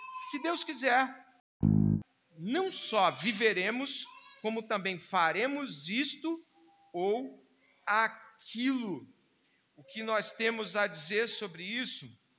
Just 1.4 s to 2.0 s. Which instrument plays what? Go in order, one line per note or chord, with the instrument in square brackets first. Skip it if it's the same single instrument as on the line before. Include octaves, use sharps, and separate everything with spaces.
[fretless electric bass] G#1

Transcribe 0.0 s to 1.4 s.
se Deus quiser,